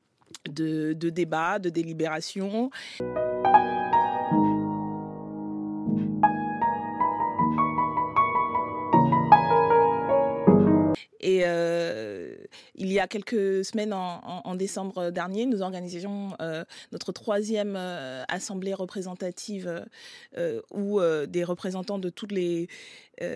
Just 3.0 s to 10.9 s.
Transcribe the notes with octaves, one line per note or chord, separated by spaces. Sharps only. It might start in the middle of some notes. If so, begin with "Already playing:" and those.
Already playing: B1 B2 B4
D#5
G5
G#5
A#5
G#1 G#2 D#3
A#1 G#2 D#3
G#5
A#5
B5
A#5
D#2 D#3 B5
C#6
B5
B5
C#6
B5
B5
D#2 C#3 E3 A#5
B5
G#5
A#4
A#4
C#5
G1 G2 E3 G#4
D#4